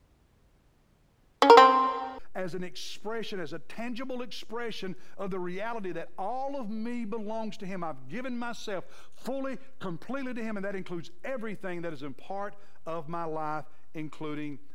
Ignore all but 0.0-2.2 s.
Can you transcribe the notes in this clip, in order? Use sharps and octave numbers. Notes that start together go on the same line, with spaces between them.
C#4
A#4
C4